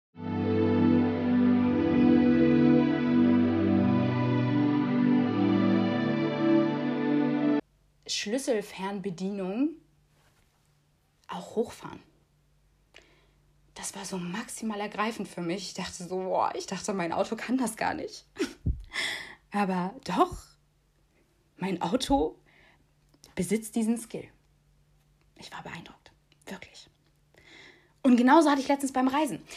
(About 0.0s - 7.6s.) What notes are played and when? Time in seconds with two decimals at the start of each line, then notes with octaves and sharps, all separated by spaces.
0.13 G2 E3 B3 A4
0.84 G2 G3 B3 D4
1.56 E2 D3 B3 E4 B4
2.27 D3 B3 E4 B4
2.99 G2 G3 B3 E4
3.70 B2 B3 D4 B4
4.42 D3 G3 B3 D4
5.13 A2 G3 B3 E4 D5
5.85 D3 A3 E4 D5
6.57 D3 B3 D4
7.29 A3 D4 E5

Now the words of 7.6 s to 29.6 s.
Schlüsselfernbedienung auch hochfahren. Das war so maximal ergreifend für mich. Ich dachte so, boah, ich dachte, mein Auto kann das gar nicht. Aber doch, mein Auto besitzt diesen Skill. Ich war beeindruckt. Wirklich. Und genauso hatte ich letztens beim Reisen.